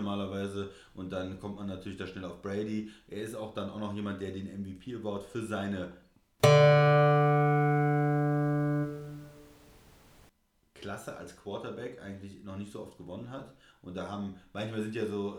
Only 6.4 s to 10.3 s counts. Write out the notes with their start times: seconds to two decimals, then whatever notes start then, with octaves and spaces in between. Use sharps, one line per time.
6.44 D3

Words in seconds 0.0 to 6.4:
normalerweise. Und dann kommt man natürlich da schnell auf Brady. Er ist auch dann auch noch jemand, der den MVP-Award für seine